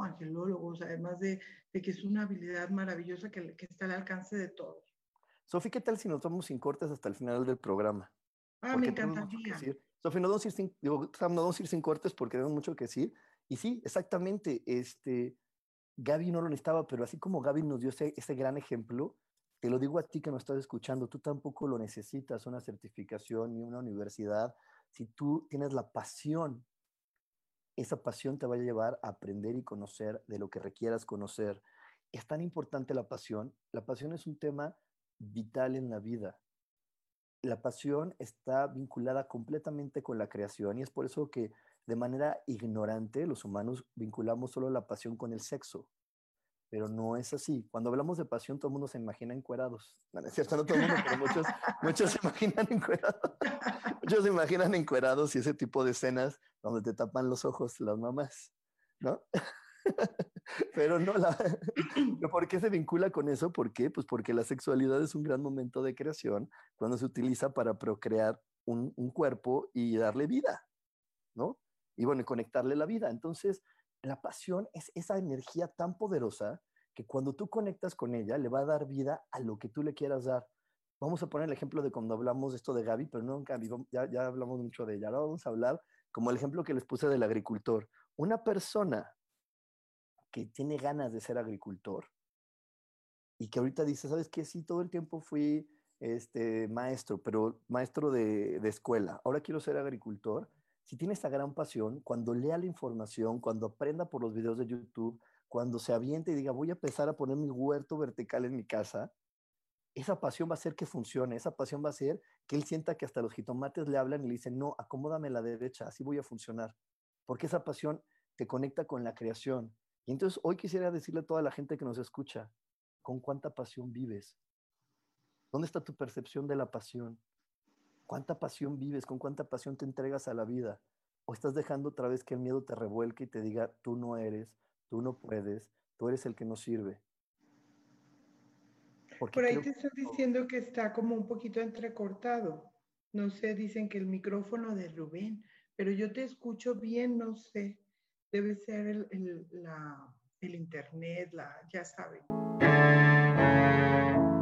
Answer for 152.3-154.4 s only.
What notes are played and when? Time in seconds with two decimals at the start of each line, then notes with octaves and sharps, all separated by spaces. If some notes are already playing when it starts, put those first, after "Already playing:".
Already playing: E3 A3 C#4 E4 G#4
152.60 D3 E3 A3 C#4 E4 G#4
153.36 F#2 C#3 E3 A3 E4 A4
154.13 F#2 E3 A3 E4 A4